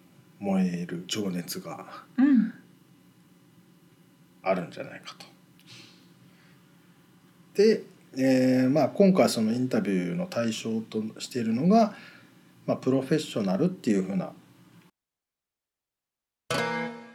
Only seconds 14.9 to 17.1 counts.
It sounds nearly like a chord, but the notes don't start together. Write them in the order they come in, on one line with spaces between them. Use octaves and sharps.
E3 C#4 A#3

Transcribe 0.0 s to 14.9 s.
う燃える情熱がうん。あるんじゃないかと。で、えーまあ、今回そのインタビューの対象としているのが、まあ、プロフェッショナルっていうふうな、